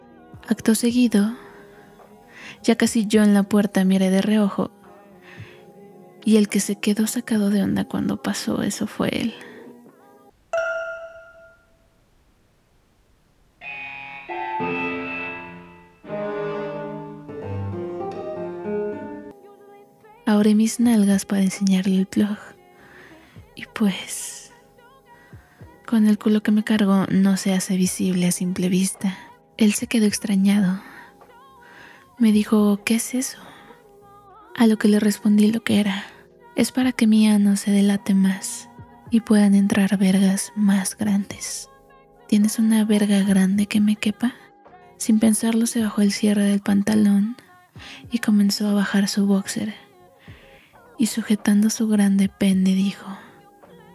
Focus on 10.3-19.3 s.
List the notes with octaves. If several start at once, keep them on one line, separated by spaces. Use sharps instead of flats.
E5 F6
F5 G#5
F4 E5 F#5 G5 A5
F2 D3 E4 A4
D#3 G#3 D4
D3
G2
F3
G4
D#5
F3
G#3
D4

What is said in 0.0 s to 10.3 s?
Acto seguido, ya casi yo en la puerta miré de reojo y el que se quedó sacado de onda cuando pasó eso fue él.